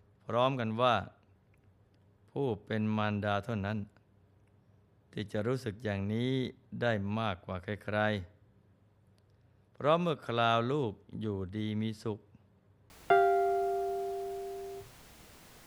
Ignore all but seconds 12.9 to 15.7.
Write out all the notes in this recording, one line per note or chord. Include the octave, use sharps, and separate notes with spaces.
G4 F5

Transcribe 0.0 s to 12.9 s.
พร้อมกันว่าผู้เป็นมารดาเท่านั้นที่จะรู้สึกอย่างนี้ได้มากกว่าใครๆ เพราะเมื่อคลาวลูกอยู่ดีมีสุข